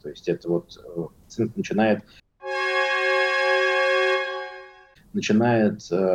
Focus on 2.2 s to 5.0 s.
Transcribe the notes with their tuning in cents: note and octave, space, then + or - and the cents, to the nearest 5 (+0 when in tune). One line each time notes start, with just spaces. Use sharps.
F#4 +25 C5 +45 G#5 +0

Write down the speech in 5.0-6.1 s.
начинает